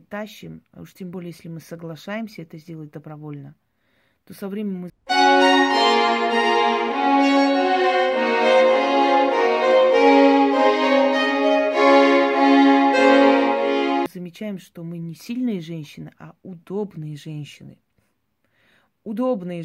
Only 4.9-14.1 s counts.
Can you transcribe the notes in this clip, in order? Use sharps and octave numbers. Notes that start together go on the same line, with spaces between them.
C#4 F#4 F#5
A#5
A#3 F4 G#4 C6
A#3 F4 G#4 A#5
C#4 F#4
C#5
C4 F#4
C5
A#3 D#4 F#4
C5
C#4 F4 G#4
C5
A#3 D#4 F#4 A#4
C5
C#4 G#4 A#4
C4 D#4 G#4 C5
C#5
C#4 G#4 D#5
D#5
C#4 F4 G#4 C#5
C#4 F4 G#4
A#3 C#4 F4 G#4 C5
A#4
C#4 F4 G#4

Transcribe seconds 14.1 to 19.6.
замечаем, что мы не сильные женщины, а удобные женщины. Удобные